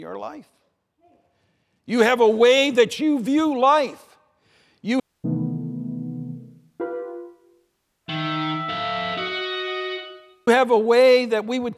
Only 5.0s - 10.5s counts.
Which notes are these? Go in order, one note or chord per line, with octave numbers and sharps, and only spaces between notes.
C3 D#3 E3 A3 B3
F4 G4 B4
D#3 E5
A4 F5
F#4 D#5